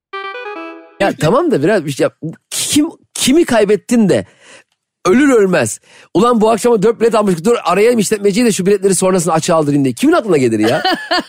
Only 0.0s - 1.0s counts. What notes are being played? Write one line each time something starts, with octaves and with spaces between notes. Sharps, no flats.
G4
G4
B4
G#4
E4